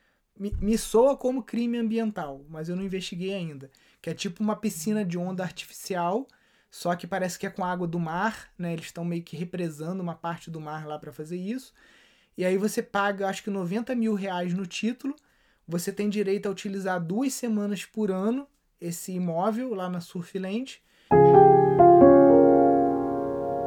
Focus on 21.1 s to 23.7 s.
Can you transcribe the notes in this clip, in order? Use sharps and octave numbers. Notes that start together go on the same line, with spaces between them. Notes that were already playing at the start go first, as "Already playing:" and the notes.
C#3 F3 G#4 G#5
G4 G5
F4 F5
C#4 C#5
A#4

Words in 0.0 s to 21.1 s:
me, me soa como crime ambiental, mas eu não investiguei ainda. Que é tipo uma piscina de onda artificial, só que parece que é com água do mar, né? Eles estão meio que represando uma parte do mar lá para fazer isso. E aí você paga, acho que 90 mil reais no título, você tem direito a utilizar duas semanas por ano esse imóvel lá na Surfland